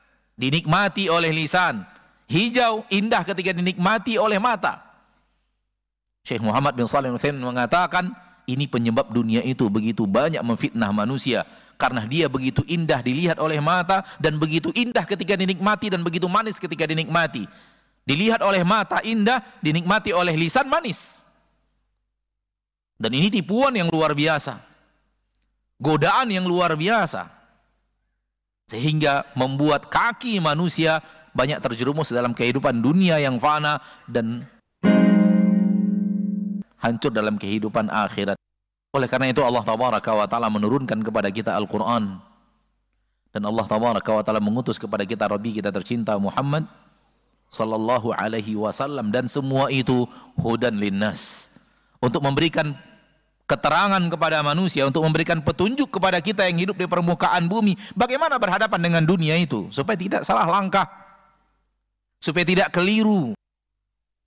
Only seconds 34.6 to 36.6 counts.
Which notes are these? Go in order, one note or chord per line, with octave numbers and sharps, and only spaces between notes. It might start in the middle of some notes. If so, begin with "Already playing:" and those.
F#3 G#3 C4 D#4